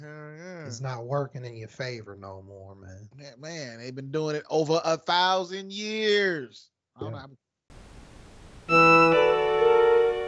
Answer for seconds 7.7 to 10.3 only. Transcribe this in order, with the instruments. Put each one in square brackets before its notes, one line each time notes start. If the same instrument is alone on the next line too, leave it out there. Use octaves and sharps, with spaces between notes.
[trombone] E3 [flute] B4 [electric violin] E6
[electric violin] F#4 D5 [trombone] A4
[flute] A#4